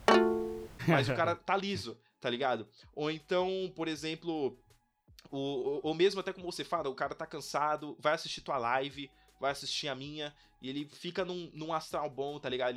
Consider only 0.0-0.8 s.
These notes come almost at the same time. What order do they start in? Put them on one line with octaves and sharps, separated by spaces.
A3 F#4 F4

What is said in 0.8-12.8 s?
Mas o cara tá liso, tá ligado? Ou então, por exemplo, ou, ou mesmo até como você fala, o cara tá cansado, vai assistir tua live, vai assistir a minha, e ele fica num, num astral bom, tá ligado?